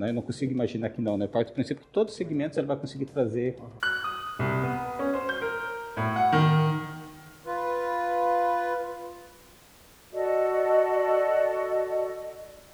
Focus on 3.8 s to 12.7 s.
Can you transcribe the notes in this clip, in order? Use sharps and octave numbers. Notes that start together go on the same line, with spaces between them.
F#6
D#6
C2
B3
C#4
C5
G6
A#4
A2
F#5
D#3
F4 B4
F#4 A4 D5 D#5